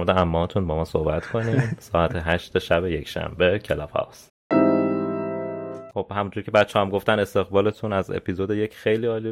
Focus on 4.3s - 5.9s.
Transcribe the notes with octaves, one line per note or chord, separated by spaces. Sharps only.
G#2 E3 G3 C4 D#4 E5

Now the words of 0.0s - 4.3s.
مورد عمهاتون با ما صحبت کنیم. ساعت 8 شب یک شنبه کلاب هاوس.